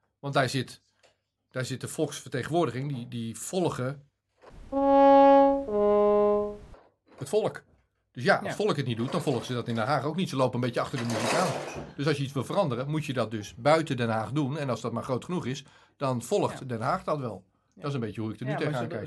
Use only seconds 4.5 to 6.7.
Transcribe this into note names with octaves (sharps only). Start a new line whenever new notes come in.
C#4
G#3